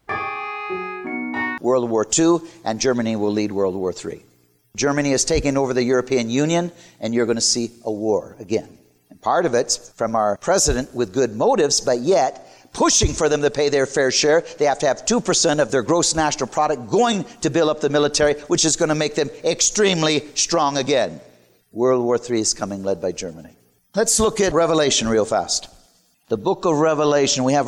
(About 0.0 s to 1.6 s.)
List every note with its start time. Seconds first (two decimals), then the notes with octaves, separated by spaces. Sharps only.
0.09 G#4 G5 C#6 D6 A6 D7
0.69 F#3
1.04 B3 D#4 C#7
1.34 F#4 A#5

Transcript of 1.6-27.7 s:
World War II, and Germany will lead World War III. Germany has taken over the European Union, and you're going to see a war again. And Part of it's from our president with good motives, but yet pushing for them to pay their fair share. They have to have 2% of their gross national product going to build up the military, which is going to make them extremely strong again. World War III is coming, led by Germany. Let's look at Revelation real fast. The book of Revelation, we have